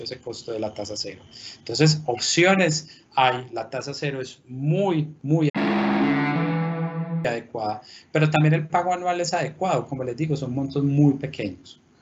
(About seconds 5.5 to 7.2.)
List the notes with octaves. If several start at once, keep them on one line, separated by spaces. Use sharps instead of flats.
G#3 C#4 D4 E4 F4 A4
D3
E3